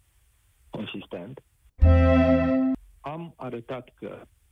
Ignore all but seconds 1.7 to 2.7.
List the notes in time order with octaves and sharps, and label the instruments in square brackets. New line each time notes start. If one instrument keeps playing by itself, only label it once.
[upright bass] E2 [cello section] C4 E5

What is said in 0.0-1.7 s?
consistent,